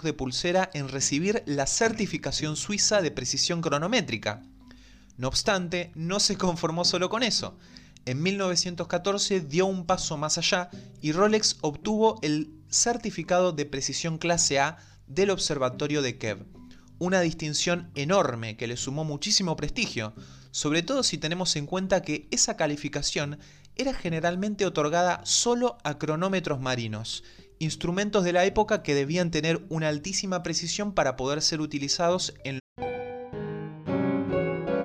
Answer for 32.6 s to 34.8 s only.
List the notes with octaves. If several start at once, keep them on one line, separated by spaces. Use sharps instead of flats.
B3 B4 G5
D#3 G#3
G#2 C3 F#3 G3 C4 C#4
E3 F#4 G#4 C#5
G3 A3 C#4 B4 C#5 F5